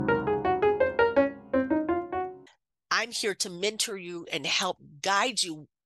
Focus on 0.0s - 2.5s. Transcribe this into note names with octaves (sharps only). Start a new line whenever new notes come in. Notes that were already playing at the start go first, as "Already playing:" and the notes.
Already playing: C#2 C3 D#3 F#3
A#4
G#4
F#4
G#4
C5
A#4
C#4
C4
D#4
F4
F#4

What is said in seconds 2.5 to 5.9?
I'm here to mentor you and help guide you